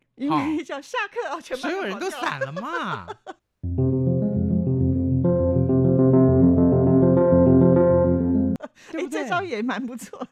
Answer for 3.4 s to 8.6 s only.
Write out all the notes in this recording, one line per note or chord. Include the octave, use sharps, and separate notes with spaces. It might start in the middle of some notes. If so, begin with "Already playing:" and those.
F2
C3
C3
F3
G#3
F2
F3
C3
F2
F2
C3
F3
F2
C3
C3
F3
C3
C3
F2
F2
F2
C3
C3
F3
F3
F2
C3
F3
F3
F2
F2
F2
G#3